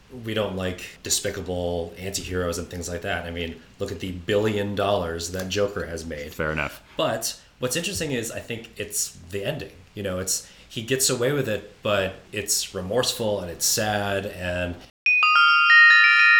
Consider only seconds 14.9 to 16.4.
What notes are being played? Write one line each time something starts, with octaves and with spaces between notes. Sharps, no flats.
D#7
D#6
F6
F6
A#6
A6
D7
D#7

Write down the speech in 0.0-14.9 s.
we don't like despicable anti-heroes and things like that. I mean, look at the billion dollars that Joker has made. Fair enough. But what's interesting is I think it's the ending. You know, it's he gets away with it, but it's remorseful and it's sad and